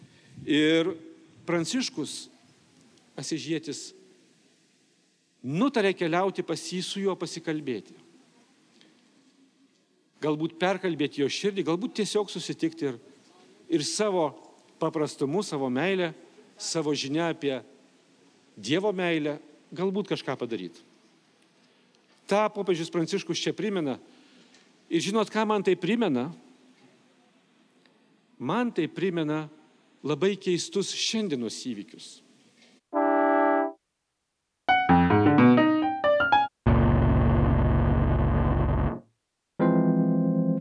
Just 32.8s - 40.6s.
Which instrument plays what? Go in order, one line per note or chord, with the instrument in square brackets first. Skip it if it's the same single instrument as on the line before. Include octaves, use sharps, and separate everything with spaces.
[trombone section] D4 E4 G4
[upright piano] F#5
F2
G#2
D3
B2
D#4
G5
D5
F6
G#5
[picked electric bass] G1 C#2 A#2
[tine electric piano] E3 F3 G#3 C4 C5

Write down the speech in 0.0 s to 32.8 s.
Ir Pranciškus Asižėtis nutarė keliauti pas jį su juo pasikalbėti. Galbūt perkalbėti jo širdį, galbūt tiesiog susitikti ir, ir savo paprastumu, savo meilę, savo žinia apie Dievo meilę, galbūt kažką padaryti. Ta popiežius Pranciškus čia primena. Ir žinot, ką man tai primena? Man tai primena labai keistus šiandienos įvykius.